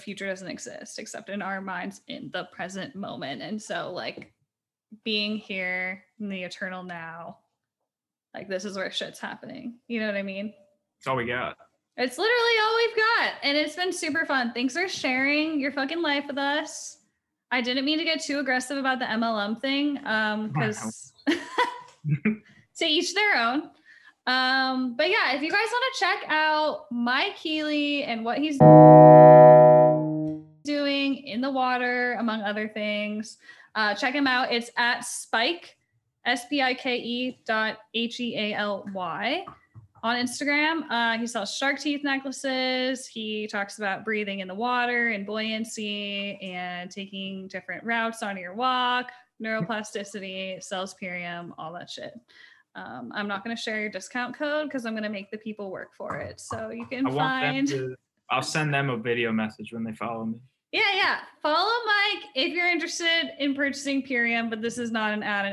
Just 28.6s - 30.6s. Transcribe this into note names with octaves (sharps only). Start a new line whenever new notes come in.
B2 D#3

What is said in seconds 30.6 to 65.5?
doing in the water, among other things, uh, check him out. It's at Spike, S P I K E dot H E A L Y on Instagram. Uh, he sells shark teeth necklaces. He talks about breathing in the water and buoyancy and taking different routes on your walk, neuroplasticity, sells Purium, all that shit. Um, I'm not going to share your discount code because I'm going to make the people work for it. So you can find. To, I'll send them a video message when they follow me. Yeah, yeah. Follow Mike if you're interested in purchasing Purium, but this is not an ad in